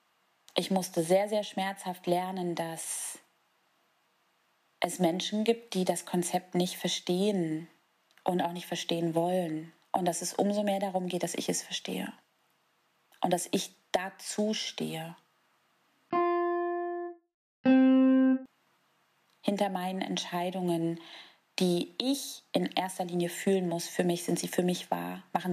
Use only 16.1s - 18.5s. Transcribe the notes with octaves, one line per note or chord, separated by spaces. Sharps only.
F4
C4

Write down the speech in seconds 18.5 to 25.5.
Hinter meinen Entscheidungen, die ich in erster Linie fühlen muss, für mich sind sie für mich wahr, machen